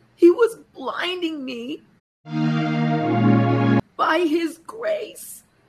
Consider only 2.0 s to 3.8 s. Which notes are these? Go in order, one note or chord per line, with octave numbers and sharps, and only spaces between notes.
D#3 A#3 D#4 F5
A#2 G#3 C#4 F4 C#5
G#5